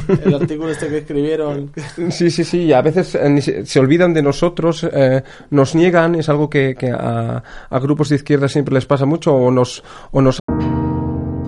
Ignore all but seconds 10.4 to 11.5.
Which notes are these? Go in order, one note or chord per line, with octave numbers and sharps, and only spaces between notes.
F1 D#2 D#3 A#3 D#4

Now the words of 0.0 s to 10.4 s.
el artículo este que escribieron. Sí, sí, sí, a veces eh, se, olvidan de nosotros, eh, nos niegan, es algo que, que a, a grupos de izquierda siempre les pasa mucho, o nos, o nos